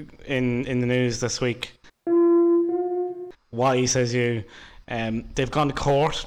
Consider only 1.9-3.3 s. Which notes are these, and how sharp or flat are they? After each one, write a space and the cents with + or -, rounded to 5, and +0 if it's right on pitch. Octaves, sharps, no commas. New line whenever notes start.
F4 -40
F4 +40